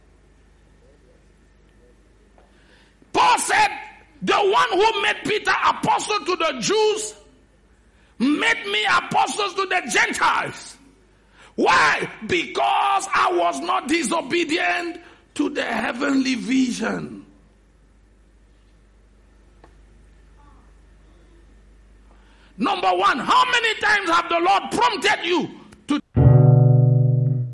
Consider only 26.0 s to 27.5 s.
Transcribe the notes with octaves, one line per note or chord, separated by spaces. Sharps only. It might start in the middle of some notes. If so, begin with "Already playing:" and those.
B2 D3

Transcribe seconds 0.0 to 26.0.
Paul said, the one who made Peter apostle to the Jews made me apostles to the Gentiles. Why? Because I was not disobedient to the heavenly vision. Number one, how many times have the Lord prompted you to